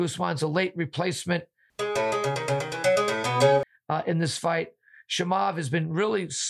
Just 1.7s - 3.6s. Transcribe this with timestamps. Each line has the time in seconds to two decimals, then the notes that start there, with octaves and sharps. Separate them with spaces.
1.79 G#3
1.95 A2 A3
2.12 G#3
2.24 C#3
2.36 D#3
2.48 C#3
2.60 D#3
2.72 E3
2.84 F#3
2.97 G#3
3.08 A2 A3
3.24 B2 B3
3.40 C#3 C#4